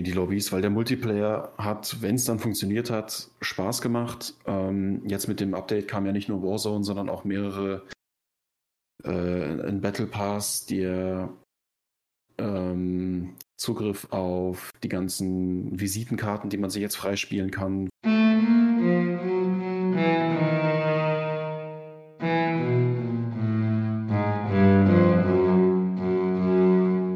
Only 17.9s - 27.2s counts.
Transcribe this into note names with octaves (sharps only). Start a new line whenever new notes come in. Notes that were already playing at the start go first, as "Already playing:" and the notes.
A3
A#3
F3
F#3
F#3
E3
D#3
E3
B2
A#2
A2
G#2
G2
F2
F#2
F#2
F#2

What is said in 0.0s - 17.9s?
in die Lobbys, weil der Multiplayer hat, wenn es dann funktioniert hat, Spaß gemacht. Ähm, jetzt mit dem Update kam ja nicht nur Warzone, sondern auch mehrere äh, ein Battle Pass, der ähm, Zugriff auf die ganzen Visitenkarten, die man sich jetzt freispielen kann